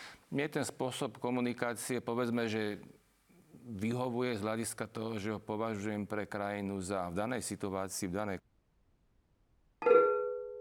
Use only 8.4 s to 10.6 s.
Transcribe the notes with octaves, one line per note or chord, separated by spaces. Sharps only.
G#4 B4 A5